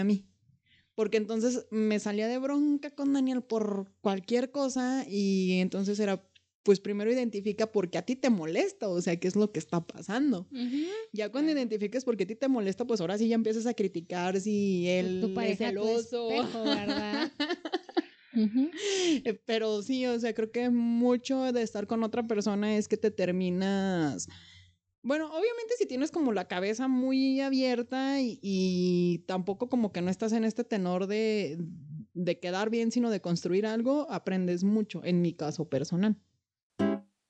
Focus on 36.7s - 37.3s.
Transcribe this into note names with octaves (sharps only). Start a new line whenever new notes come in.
G#3 C#4 E4 G4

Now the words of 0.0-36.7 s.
a mí. Porque entonces me salía de bronca con Daniel por cualquier cosa y entonces era, pues primero identifica por qué a ti te molesta, o sea, qué es lo que está pasando. Ya cuando identifiques por qué a ti te molesta, pues ahora sí ya empiezas a criticar si él es celoso. ¿verdad? Pero sí, o sea, creo que mucho de estar con otra persona es que te terminas bueno, obviamente si tienes como la cabeza muy abierta y, tampoco como que no estás en este tenor de, de, quedar bien, sino de construir algo, aprendes mucho, en mi caso personal.